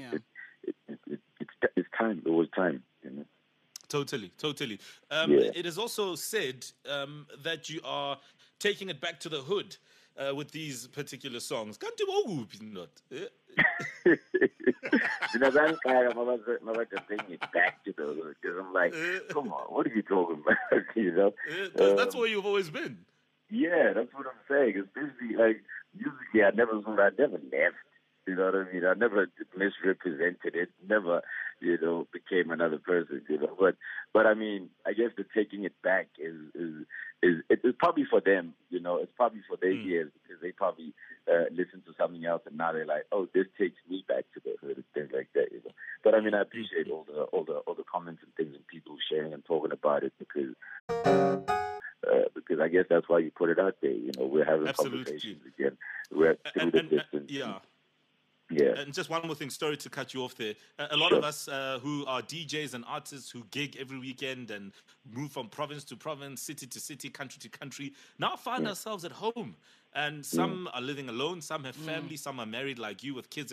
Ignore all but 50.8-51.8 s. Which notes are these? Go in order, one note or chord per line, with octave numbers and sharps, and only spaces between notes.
A#3
C#3 F#3 G3 A#3 C#4 D4
G#4 F#5 G#5